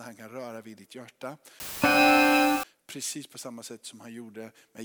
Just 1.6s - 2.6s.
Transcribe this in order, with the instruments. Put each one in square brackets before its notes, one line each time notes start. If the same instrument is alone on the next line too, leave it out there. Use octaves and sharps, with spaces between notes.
[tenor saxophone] C4 [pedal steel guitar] D4 F#5 G5 [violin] E6 D#7